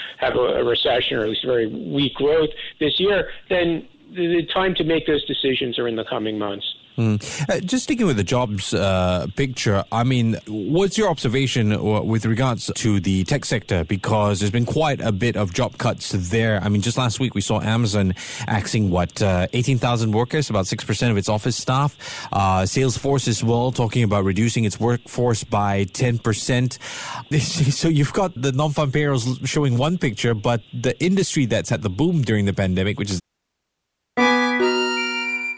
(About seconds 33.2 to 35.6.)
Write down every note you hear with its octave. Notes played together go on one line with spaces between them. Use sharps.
B3 G#5 D6 B6
F#4 D#5 A#5 F6
D7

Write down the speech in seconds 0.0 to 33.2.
have a, a recession or at least very weak growth this year, then the, the time to make those decisions are in the coming months. Uh, just sticking with the jobs uh, picture, I mean, what's your observation with regards to the tech sector? Because there's been quite a bit of job cuts there. I mean, just last week we saw Amazon axing what uh, 18,000 workers, about six percent of its office staff. Uh, Salesforce as well talking about reducing its workforce by 10 percent. So you've got the non-farm payrolls showing one picture, but the industry that's had the boom during the pandemic, which is